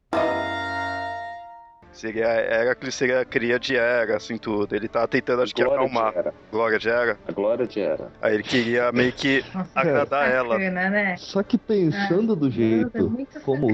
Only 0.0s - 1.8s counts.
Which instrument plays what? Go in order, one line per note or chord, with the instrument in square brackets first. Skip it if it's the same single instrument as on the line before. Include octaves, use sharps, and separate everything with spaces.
[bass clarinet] F#2 [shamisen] G3 B3 D#5 [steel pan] E4 [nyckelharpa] F5 A#5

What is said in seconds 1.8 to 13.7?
Seria Heracles seria a cria de Hera, assim, tudo. Ele tá tentando, acho que, Glória de acalmar. Hera. Glória de Hera. A glória de Hera. Aí ele queria meio que Nossa, agradar ela. Bacana, né? Só que pensando do Deus, é jeito como o.